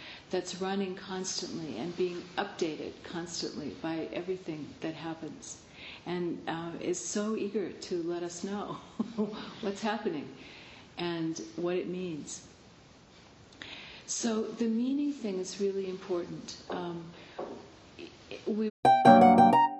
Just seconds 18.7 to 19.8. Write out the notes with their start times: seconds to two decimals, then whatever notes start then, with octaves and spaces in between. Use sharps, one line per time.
18.85 G5
19.05 G2 F#3 A#3 G5
19.21 F#5
19.38 G5
19.53 A#5